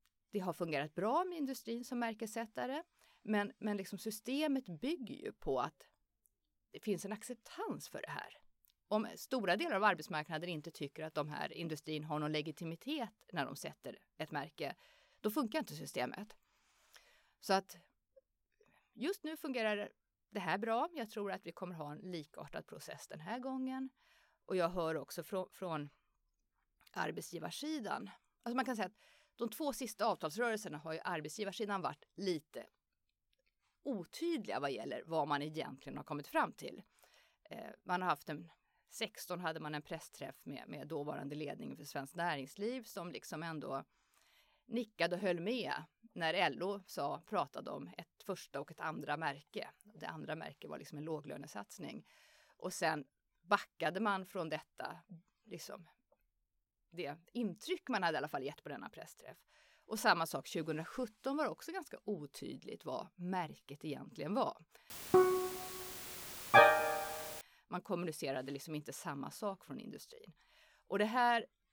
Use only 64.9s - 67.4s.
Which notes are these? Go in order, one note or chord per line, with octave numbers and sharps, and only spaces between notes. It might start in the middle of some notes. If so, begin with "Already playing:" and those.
F#4
A#4 D5 D#5 G5 G#5 D6